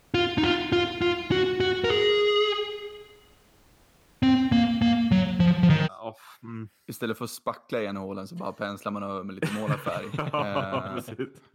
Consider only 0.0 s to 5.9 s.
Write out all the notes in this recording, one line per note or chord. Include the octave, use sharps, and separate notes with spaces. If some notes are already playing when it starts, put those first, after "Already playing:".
F4
D#4
F4
F4
F4
F#4
F#4
A#4
G#4
C4
A#3
A#3
F#3
F3
F3
D#3